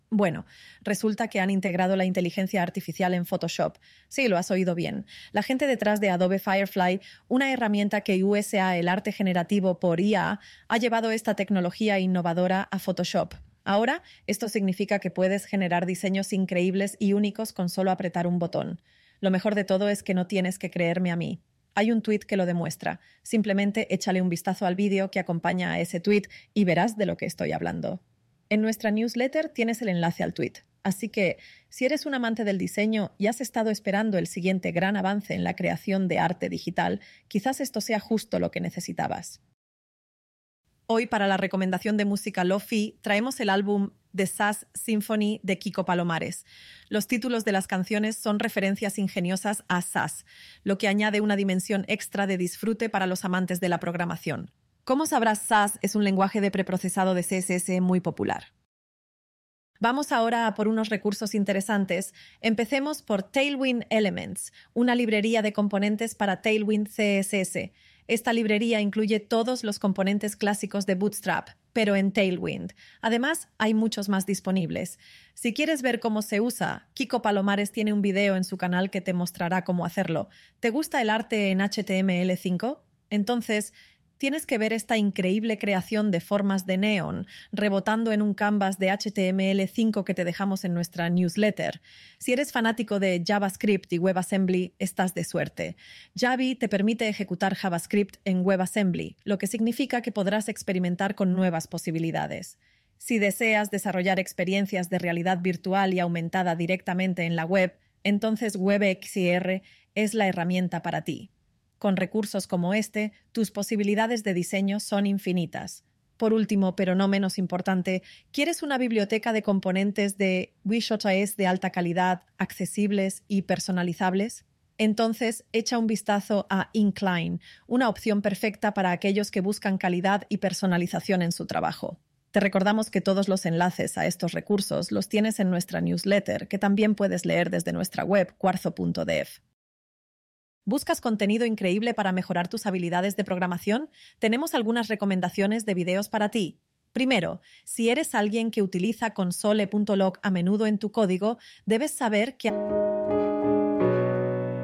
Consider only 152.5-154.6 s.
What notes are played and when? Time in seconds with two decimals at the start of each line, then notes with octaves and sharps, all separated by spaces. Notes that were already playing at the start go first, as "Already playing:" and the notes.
Already playing: G#3 D#4 F#4
152.69 G#3 D#4 F#4
153.06 G#3 D4 G#4
153.42 G#3 D4 G#4
153.80 B2 F#3 B3